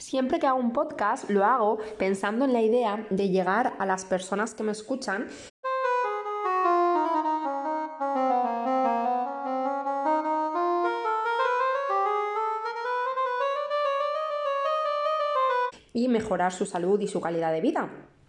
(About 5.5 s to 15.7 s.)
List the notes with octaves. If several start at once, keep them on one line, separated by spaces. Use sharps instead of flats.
C5
B4
G#4
G#4
F#4
F4
D#4
E4
D#4
D#4
C#4
D#4
C#4
C4
B3
A#3
C4
A#3
B3
C#4
C4
C#4
C#4
D#4
D#4
F4
A#4
A4
A#4
C5
B4
C5
C#5
G4
G#4
A4
A#4
A#4
B4
C5
C5
B4
C#5
D5
D5
C#5
D5
D#5
D5
C#5
D#5
D5
D#5
D5
C5
B4